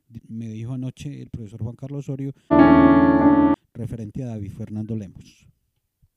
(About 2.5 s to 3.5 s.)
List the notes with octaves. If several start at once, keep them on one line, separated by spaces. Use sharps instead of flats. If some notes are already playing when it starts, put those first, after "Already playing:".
Already playing: E2 D3 A3 D4 E4
C#4
D4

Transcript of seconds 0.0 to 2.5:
Me dijo anoche el profesor Juan Carlos Osorio